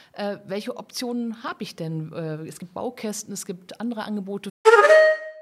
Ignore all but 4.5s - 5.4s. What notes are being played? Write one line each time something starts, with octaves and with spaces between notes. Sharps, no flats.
A4
A#4
G#4
D5
D#5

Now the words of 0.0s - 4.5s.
Äh, welche Optionen habe ich denn? Äh, es gibt Baukästen, es gibt andere Angebote.